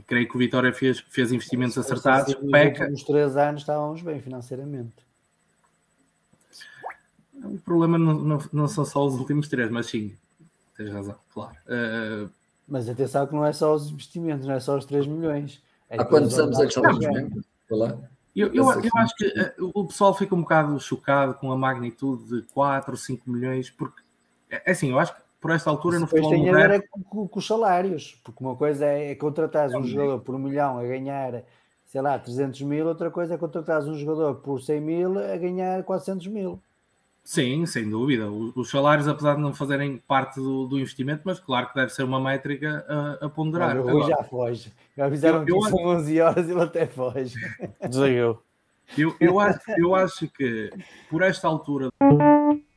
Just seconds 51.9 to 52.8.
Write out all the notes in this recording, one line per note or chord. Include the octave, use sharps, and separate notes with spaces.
C#4
D3
D4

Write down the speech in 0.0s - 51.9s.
creio que o Vitória fez, fez investimentos acertados. Peca. Nos três anos estávamos bem financeiramente. O problema não, não, não, são só os últimos três, mas sim, tens razão, claro. Uh, mas atenção que não é só os investimentos, não é só os 3 milhões. É Há quantos anos é que estamos bem? Eu, eu, eu, acho que uh, o pessoal fica um bocado chocado com a magnitude de 4 ou 5 milhões, porque é, é assim, eu acho que por esta altura no futebol tem moderno... a ver é com, com, os salários, porque uma coisa é, é contratar um jogador por um milhão a ganhar, sei lá, 300 mil, outra coisa é contratar um jogador por 100 mil a ganhar 400 mil. Sim, sem dúvida. Os salários, apesar de não fazerem parte do, do investimento, mas claro que deve ser uma métrica a, a ponderar. Mas o Rui já foge. Já avisaram que são 11 horas e ele até foge. Desligou. Eu, eu, acho, eu acho que por esta altura